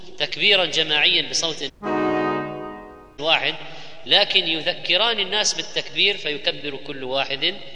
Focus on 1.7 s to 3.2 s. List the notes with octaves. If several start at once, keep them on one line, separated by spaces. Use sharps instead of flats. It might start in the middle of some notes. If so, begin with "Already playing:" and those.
D3 G#3 B3 D#4 F#4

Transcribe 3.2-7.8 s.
واحد لكن يذكران الناس بالتكبير فيكبر كل واحد